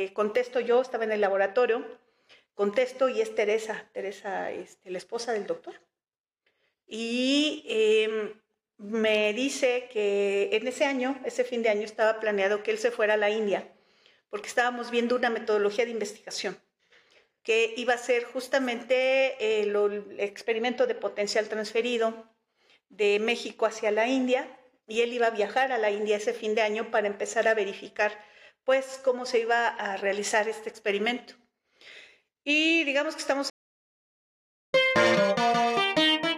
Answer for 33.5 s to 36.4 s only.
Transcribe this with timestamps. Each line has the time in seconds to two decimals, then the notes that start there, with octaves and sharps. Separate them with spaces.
34.74 C5
34.96 A2
35.17 G3
35.37 A#3
35.54 A#3
35.77 G4
35.97 D#4
36.23 E4